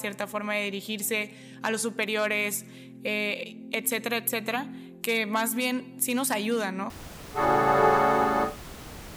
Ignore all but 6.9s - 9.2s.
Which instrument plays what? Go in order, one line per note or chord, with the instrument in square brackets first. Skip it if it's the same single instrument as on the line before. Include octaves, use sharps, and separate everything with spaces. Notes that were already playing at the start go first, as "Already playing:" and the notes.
[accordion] A2 C#3 G3 F#4 G#4 A4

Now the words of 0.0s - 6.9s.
cierta forma de dirigirse a los superiores, eh, etcétera, etcétera, que más bien sí nos ayuda, ¿no?